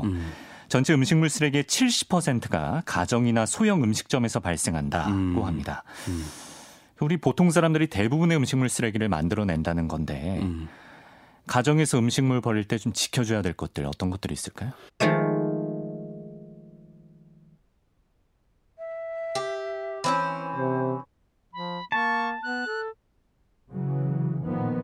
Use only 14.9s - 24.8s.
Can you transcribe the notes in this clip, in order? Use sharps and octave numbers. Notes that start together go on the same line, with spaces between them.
D#3 F3 G#3 A3
E5
G4
E3 C4 C#4 C5
C3
F3 B5
A#3 A5 C#6
B3 F#6
A4
C#3 E3 F#3
A#2 D#3 F3 B3